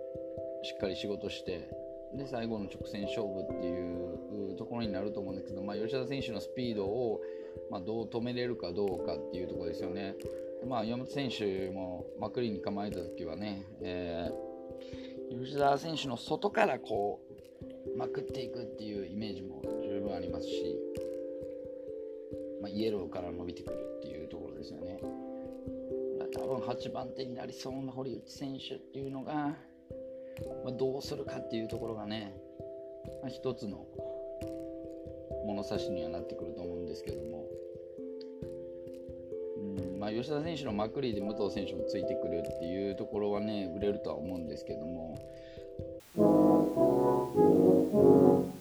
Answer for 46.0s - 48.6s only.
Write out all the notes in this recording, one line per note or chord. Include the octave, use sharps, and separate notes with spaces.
G#1 G#2 E3 G#3
B3
C#2 B2 E4
B4
G#1 F#2 E3 G#4
F#3
G#1 F#2 C#3 G#3
B3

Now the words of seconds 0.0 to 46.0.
しっかり仕事して、で最後の直線勝負っていうところになると思うんですけど、まあ、吉田選手のスピードをまあ、どう止めれるかどうかっていうところですよね。まあ、岩本選手もまくりに構えた時はね、えー、吉澤選手の外からこうまくっていくっていうイメージも十分ありますし、まあ、イエローから伸びてくるっていうところですよね。多分8番手になりそうな堀内選手っていうのが、ま あ、どうするかっていうところがね、まあ、一つの物差しにはなってくると思うんですけども、まあ、吉田選手のまくりで武藤選手もついてくるっていうところはね売れるとは思うんですけども、